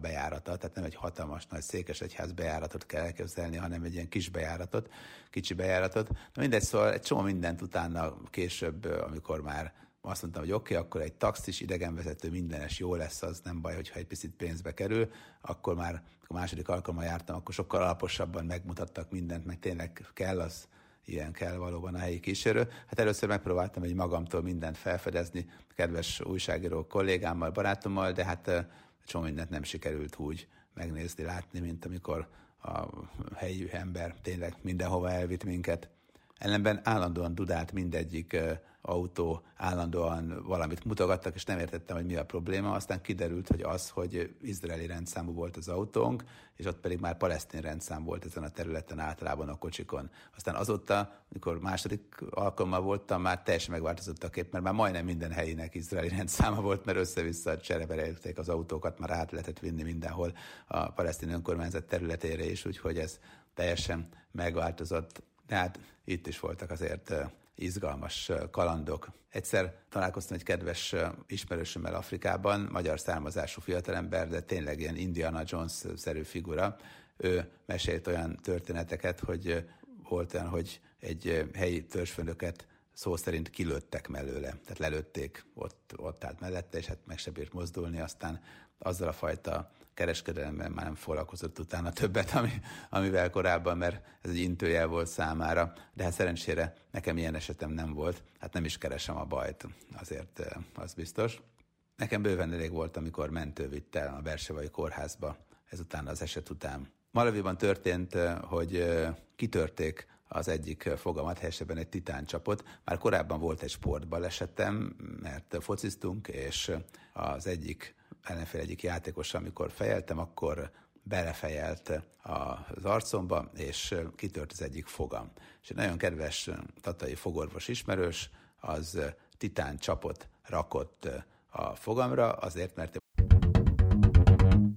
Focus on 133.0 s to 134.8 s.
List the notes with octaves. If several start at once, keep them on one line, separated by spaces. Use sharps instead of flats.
F#2
F#2
F2
F#2
F2
F#2
G#2
F#2
F2
F#2
F#2
G#2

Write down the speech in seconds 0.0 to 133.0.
bejárata, tehát nem egy hatalmas nagy székesegyház bejáratot kell elképzelni, hanem egy ilyen kis bejáratot, kicsi bejáratot. Na mindegy, szóval egy csomó mindent utána később, amikor már azt mondtam, hogy oké, okay, akkor egy taxis idegenvezető mindenes jó lesz, az nem baj, hogyha egy picit pénzbe kerül, akkor már a második alkalommal jártam, akkor sokkal alaposabban megmutattak mindent, meg tényleg kell az, ilyen kell valóban a helyi kísérő. Hát először megpróbáltam egy magamtól mindent felfedezni, kedves újságíró kollégámmal, barátommal, de hát csomó mindent nem sikerült úgy megnézni, látni, mint amikor a helyi ember tényleg mindenhova elvitt minket. Ellenben állandóan dudált mindegyik autó, állandóan valamit mutogattak, és nem értettem, hogy mi a probléma. Aztán kiderült, hogy az, hogy izraeli rendszámú volt az autónk, és ott pedig már palesztin rendszám volt ezen a területen általában a kocsikon. Aztán azóta, amikor második alkalommal voltam, már teljesen megváltozott a kép, mert már majdnem minden helyinek izraeli rendszáma volt, mert össze-vissza csereberelték az autókat, már át lehetett vinni mindenhol a palesztin önkormányzat területére is, úgyhogy ez teljesen megváltozott de hát itt is voltak azért izgalmas kalandok. Egyszer találkoztam egy kedves ismerősömmel Afrikában, magyar származású fiatalember, de tényleg ilyen Indiana Jones-szerű figura. Ő mesélt olyan történeteket, hogy volt olyan, hogy egy helyi törzsfőnöket szó szerint kilőttek mellőle, tehát lelőtték, ott, ott állt mellette, és hát meg se bírt mozdulni, aztán azzal a fajta kereskedelemmel már nem foglalkozott utána többet, ami, amivel korábban, mert ez egy intőjel volt számára, de hát szerencsére nekem ilyen esetem nem volt, hát nem is keresem a bajt, azért eh, az biztos. Nekem bőven elég volt, amikor mentő vitte a Bersevai kórházba, ezután az eset után. Malaviban történt, eh, hogy eh, kitörték az egyik fogamat, helyesebben egy titáncsapot. Már korábban volt egy sportbalesetem, mert fociztunk, és az egyik ellenfél egyik játékos, amikor fejeltem, akkor belefejelt az arcomba, és kitört az egyik fogam. És egy nagyon kedves tatai fogorvos ismerős, az titán csapot rakott a fogamra, azért, mert én